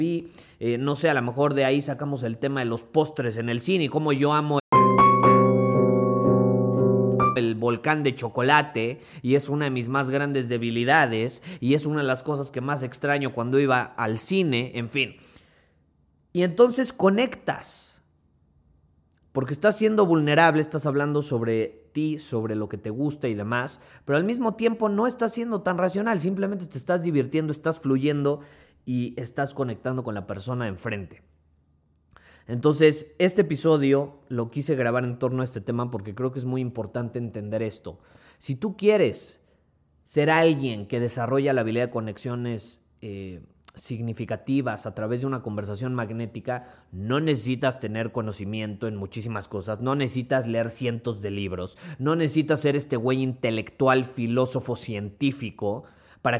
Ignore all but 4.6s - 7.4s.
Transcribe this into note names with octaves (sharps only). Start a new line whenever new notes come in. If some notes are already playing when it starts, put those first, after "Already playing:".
B2 G3 C4 C6
C#6
B2 G3 C4 C#6
B2 G3 C4
B2 G3 C4
B2 G3 C4
D6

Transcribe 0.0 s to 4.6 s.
vi, eh, no sé, a lo mejor de ahí sacamos el tema de los postres en el cine y cómo yo amo